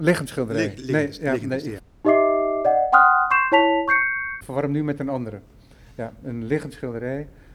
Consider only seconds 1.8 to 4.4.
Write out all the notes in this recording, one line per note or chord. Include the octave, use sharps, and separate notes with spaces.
D#4 G4 D#5 E5 D6 C7
D5 D#5 F#5
F#5 G5 C6 D#6 F6 F#6
C6 C#6 G6 C7 E7
E4 C#5 A5 B6 F7
C#6 G6 C7 C#7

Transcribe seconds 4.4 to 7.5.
verwar hem nu met een andere. Ja, een liggend schilderij.